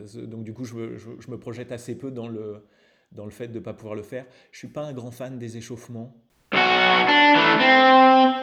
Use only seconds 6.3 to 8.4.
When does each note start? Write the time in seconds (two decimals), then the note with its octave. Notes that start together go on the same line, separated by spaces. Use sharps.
6.54 B1 F#4
7.09 D4
7.36 E3 A3
7.60 C4